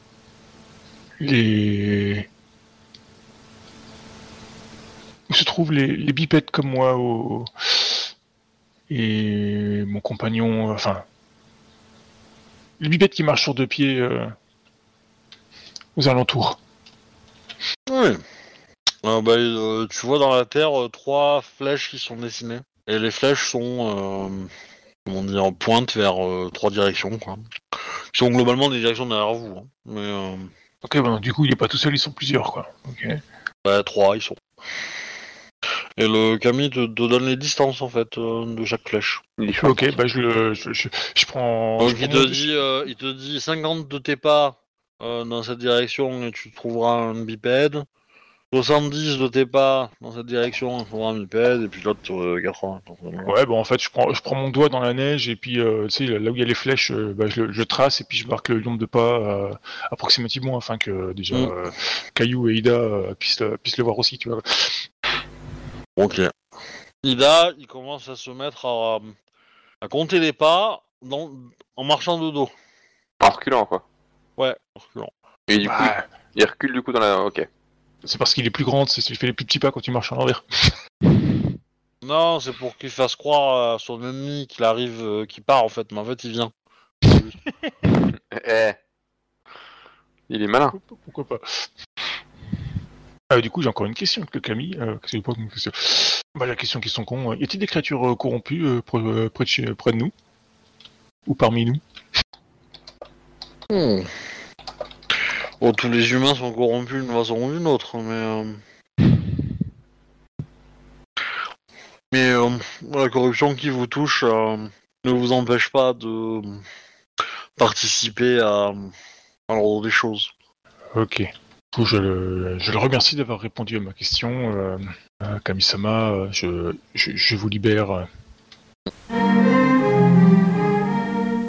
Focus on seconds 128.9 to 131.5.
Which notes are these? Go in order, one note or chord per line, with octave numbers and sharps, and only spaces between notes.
D3 G3 A#3 A#4
C4 C5
C3 F3 G#3 G#4
G3 G4
D3 G3 G#3 G#4
A#3 A#4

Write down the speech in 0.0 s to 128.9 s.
les. Où se trouvent les, les bipèdes comme moi au... et mon compagnon, euh, enfin. Les bipèdes qui marchent sur deux pieds aux alentours. Oui. Bah, tu vois dans la terre trois flèches qui sont dessinées. Et les flèches sont, comment dire, pointent vers euh, trois directions, quoi. Qui sont globalement des directions derrière vous. hein. Mais, euh, Ok, bon, du coup, il est pas tout seul, ils sont plusieurs, quoi. Ok. bah, trois, ils sont. Et le Camille te, te donne les distances, en fait, euh, de chaque flèche. Ok, bah je le, je, je, je prends. Donc je il prends te dit, euh, il te dit 50 de tes pas euh, dans cette direction et tu trouveras un bipède. 70 de tes pas dans cette direction, tu trouveras un bipède. Et puis l'autre euh, 80. Ouais, bon, en fait, je prends, je prends mon doigt dans la neige et puis, euh, tu sais, là où il y a les flèches, euh, bah, je, trace et puis je marque le nombre de pas euh, approximativement afin que déjà Mm. euh, Caillou et Ida euh, puissent, le- puissent le voir aussi, tu vois. Ok. Ida, il commence à se mettre à, à compter les pas dans, en marchant de dos. En reculant, quoi. Ouais, en reculant. Et du coup, Bah, il recule du coup dans la. Ok. C'est parce qu'il est plus grand, c'est tu fais les plus petits pas quand tu marches à l'envers. Non, c'est pour qu'il fasse croire à son ennemi qu'il arrive, euh, qu'il part en fait, mais en fait il vient. Eh. Il est malin. Pourquoi pas? Ah, Du coup, j'ai encore une question avec le Camille. Euh, qu'est-ce que j'ai pas comme question bah, La question qui sont cons. euh, Y a-t-il des créatures euh, corrompues euh, près, euh, près de chez- près de nous? Ou parmi nous? Hmm. Tous les humains sont corrompus d'une façon ou d'une autre, mais. euh, Mais euh, la corruption qui vous touche euh, ne vous empêche pas de participer à, l'ordre des choses. Ok. Je le, remercie d'avoir répondu à ma question. Kamisama, je, je, vous libère.